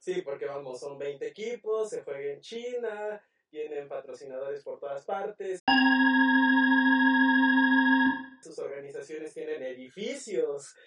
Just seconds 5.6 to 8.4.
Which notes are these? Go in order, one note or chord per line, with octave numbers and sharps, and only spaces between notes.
C4 A#5 G#6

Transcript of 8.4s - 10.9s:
sus organizaciones tienen edificios.